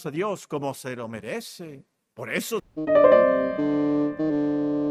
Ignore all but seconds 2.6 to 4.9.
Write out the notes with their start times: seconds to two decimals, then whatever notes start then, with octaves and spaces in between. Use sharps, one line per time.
2.77 D#3
2.86 D3 D#5
2.95 D5
3.04 C5
3.12 A#2 D5
3.23 C3
3.58 D3
4.18 D#3
4.30 D3